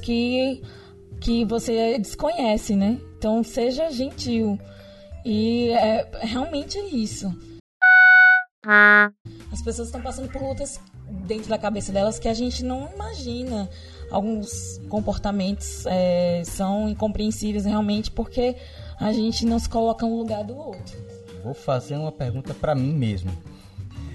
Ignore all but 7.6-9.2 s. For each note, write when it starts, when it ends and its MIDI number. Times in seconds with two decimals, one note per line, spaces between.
7.83 8.38 78
8.67 9.03 56